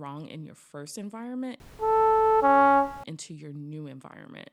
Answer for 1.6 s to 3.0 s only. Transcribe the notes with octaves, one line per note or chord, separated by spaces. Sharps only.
A4
C#4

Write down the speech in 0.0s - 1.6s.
wrong in your first environment